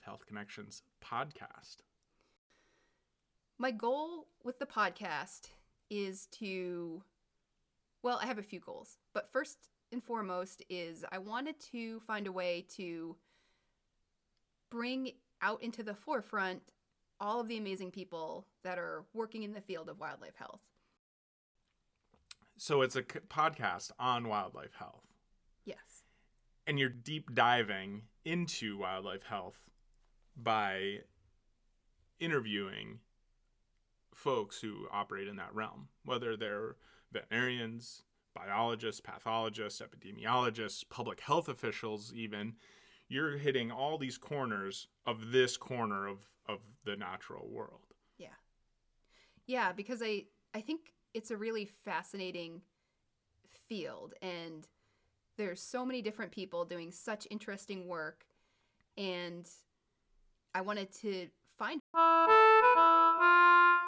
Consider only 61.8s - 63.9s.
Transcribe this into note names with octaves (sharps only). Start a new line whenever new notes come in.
E4
A4
B4
E4
F4